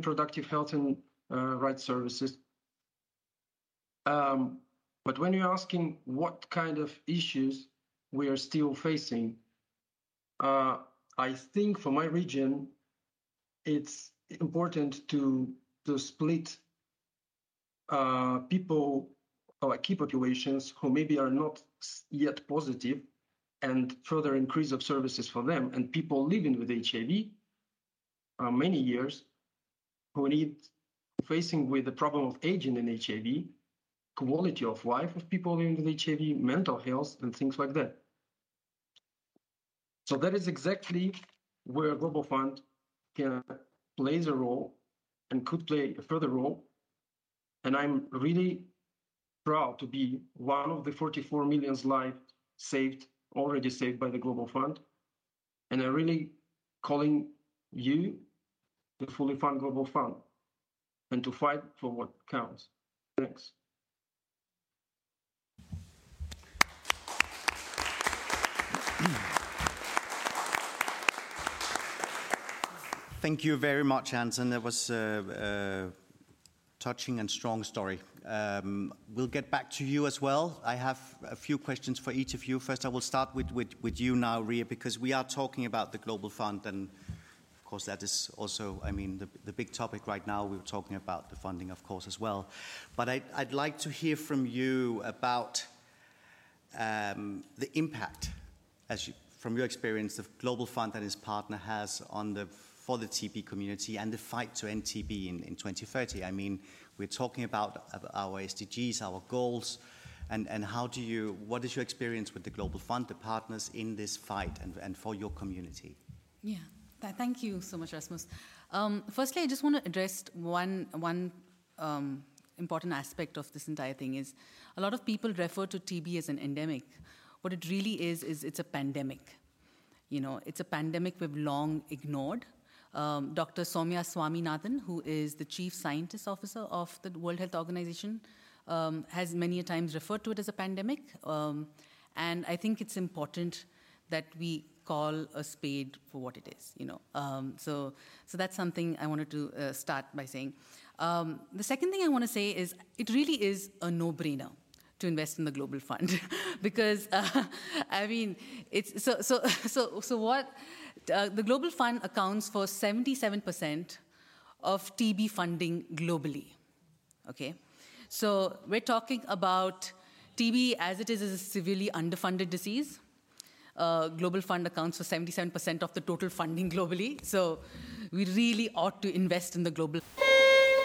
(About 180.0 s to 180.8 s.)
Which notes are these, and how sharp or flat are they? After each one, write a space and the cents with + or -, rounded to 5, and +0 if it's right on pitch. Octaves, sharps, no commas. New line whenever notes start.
C5 +35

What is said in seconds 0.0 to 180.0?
reproductive health and uh, rights services. Um, but when you're asking what kind of issues we are still facing, uh, I think for my region, it's important to to split uh, people or key populations who maybe are not yet positive and further increase of services for them and people living with HIV many years who need facing with the problem of aging in HIV, quality of life of people living with HIV, mental health, and things like that. So that is exactly where Global Fund can plays a role and could play a further role. And I'm really proud to be one of the 44 million lives saved already saved by the Global Fund. And I'm really calling you to fully fund Global Fund and to fight for what counts. Thanks. Thank you very much, Anton. That was a, uh, touching and strong story. Um, we'll get back to you as well. I have a few questions for each of you. First, I will start with, with, with you now, Ria, because we are talking about the Global Fund, and course, that is also, I mean, the, the big topic right now. We are talking about the funding, of course, as well. But I, would like to hear from you about um, the impact, as you, from your experience, the Global Fund and its partner has on the for the TB community and the fight to end TB in, in 2030. I mean, we're talking about our SDGs, our goals, and, and how do you, what is your experience with the Global Fund, the partners in this fight and, and for your community? Yeah, thank you so much, Rasmus. Um, firstly, I just want to address one, one um, important aspect of this entire thing is a lot of people refer to TB as an endemic. What it really is, is it's a pandemic. You know, it's a pandemic we've long ignored um, Dr. Soumya Swaminathan, who is the Chief Scientist Officer of the World Health Organization, um, has many a times referred to it as a pandemic. Um, and I think it's important that we call a spade for what it is. You know, um, so so that's something I wanted to uh, start by saying. Um, the second thing I want to say is it really is a no-brainer to invest in the global fund because uh, I mean it's so so so so what uh, the global fund accounts for 77% of TB funding globally. Okay, so we're talking about TB as it is is a severely underfunded disease. Uh, global fund accounts for 77% of the total funding globally. So we really ought to invest in the global